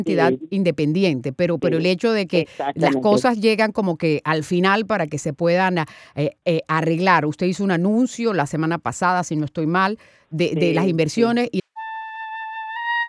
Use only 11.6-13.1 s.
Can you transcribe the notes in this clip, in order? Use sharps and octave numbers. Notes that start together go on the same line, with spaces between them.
A5
A#5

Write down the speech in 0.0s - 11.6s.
entidad independiente, pero, pero el hecho de que las cosas llegan como que al final para que se puedan eh, arreglar. Usted hizo un anuncio la semana pasada, si no estoy mal, de, las inversiones y